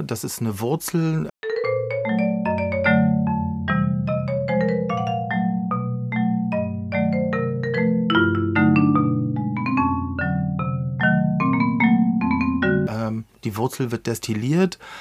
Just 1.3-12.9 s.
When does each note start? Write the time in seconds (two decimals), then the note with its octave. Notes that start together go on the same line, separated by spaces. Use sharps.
1.43 A4
1.50 A#4
1.56 B4
1.64 A#2 C5
1.91 C#5
2.05 F#3 A3
2.19 D5
2.45 F#2 D#5
2.58 D5
2.72 C#5
2.84 D3 F#3 A3 D5
3.27 F2
3.68 C3 E3 G3
4.07 C3 D#5
4.28 C#5
4.48 F3 G#3 C5
4.61 A#4
4.69 B4
4.90 A#2 F5
4.97 F#5
5.07 F5
5.31 F#3 A3
5.71 B2
6.12 F#3 A3
6.52 G2 D#5
6.92 D#3 F#3 A3 D5
7.13 C5
7.33 C3 A#4
7.63 A#4
7.74 F3 A3 B4
8.10 E4
8.15 G2 F4
8.35 E4
8.55 D3 F#3 A3 D#4
8.76 D4
8.96 B2
9.36 G#3
9.57 B3
9.66 C4
9.77 F2 C#4
10.19 D3 F#3
10.59 C3
11.00 D#3 F#3 A3
11.40 A#2 C4
11.53 A#3
11.60 B3
11.80 F#3 A3 A#3
12.21 F2 C4
12.31 B3
12.41 C4
12.62 D3 G3 F#4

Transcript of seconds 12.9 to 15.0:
Ähm, die Wurzel wird destilliert.